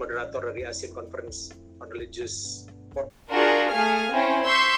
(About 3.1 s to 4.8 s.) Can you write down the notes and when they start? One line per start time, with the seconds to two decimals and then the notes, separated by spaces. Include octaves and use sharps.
3.30 D4 F4 F#4 G#4 A#4
3.71 A3 G#4 F5 G#5 F6
4.12 C4 C#4 E4 C5
4.45 C6 C#6 E6 G6 B6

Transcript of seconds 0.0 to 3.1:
moderator dari Asian Conference on Religious for